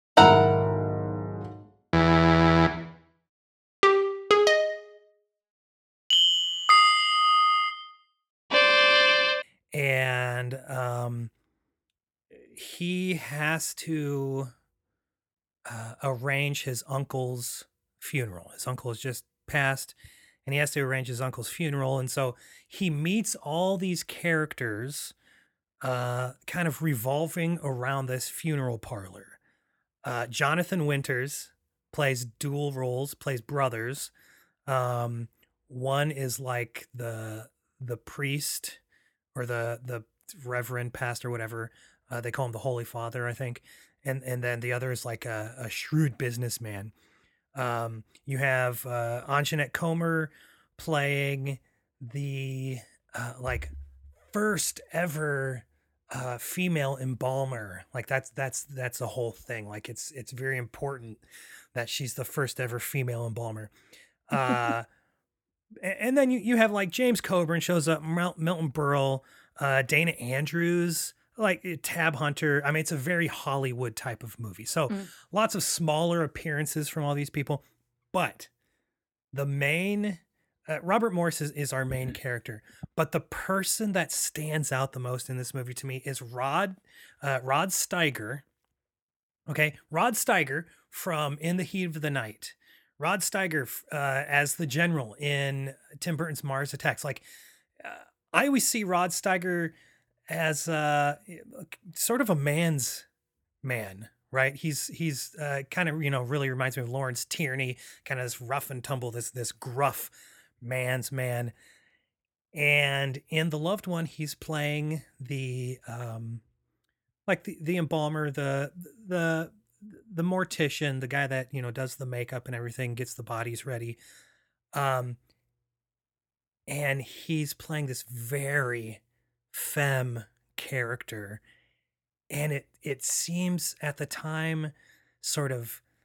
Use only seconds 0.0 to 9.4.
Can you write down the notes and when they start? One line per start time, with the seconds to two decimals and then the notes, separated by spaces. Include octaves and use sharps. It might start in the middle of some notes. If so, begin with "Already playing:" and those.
0.17 B1 G#2 D#3 E4 A#4 F#5
1.93 E2
3.83 G4
4.31 G#4
4.47 D#5
6.10 F#7 G7
6.69 D#6 C7
8.52 C5 D5